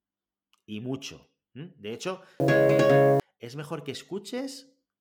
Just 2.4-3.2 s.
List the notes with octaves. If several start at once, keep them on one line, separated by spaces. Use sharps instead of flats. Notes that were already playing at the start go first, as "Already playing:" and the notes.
Already playing: C#3 E3
G#3 C#5
G#3
C#5
C#3